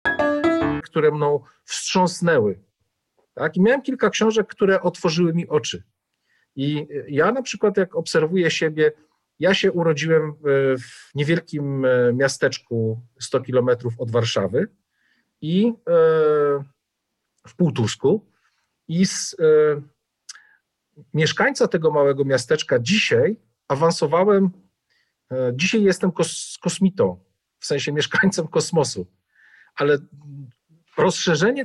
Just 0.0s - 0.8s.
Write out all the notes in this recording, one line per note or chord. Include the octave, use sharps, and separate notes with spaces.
G#6
D4
E4
D2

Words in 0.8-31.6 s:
które mną wstrząsnęły. Tak? I miałem kilka książek, które otworzyły mi oczy. I ja na przykład, jak obserwuję siebie, ja się urodziłem w niewielkim e, miasteczku 100 kilometrów od Warszawy i w Półtusku. I z, mieszkańca tego małego miasteczka dzisiaj awansowałem, e, dzisiaj jestem kos, kosmitą, w sensie mieszkańcem kosmosu, ale rozszerzenie